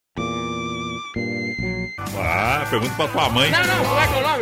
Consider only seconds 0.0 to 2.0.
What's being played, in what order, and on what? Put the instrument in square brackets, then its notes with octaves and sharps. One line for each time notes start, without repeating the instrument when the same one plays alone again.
[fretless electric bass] E2 A#2 [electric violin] D6
[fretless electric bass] G2 A#2 [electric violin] C7
[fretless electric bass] A#1 F#3